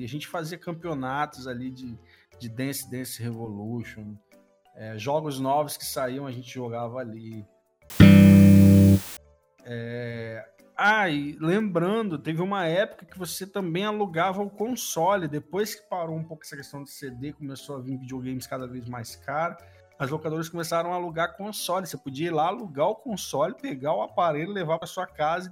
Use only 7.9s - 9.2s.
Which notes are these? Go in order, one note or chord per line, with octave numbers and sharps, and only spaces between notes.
G2 E3 G3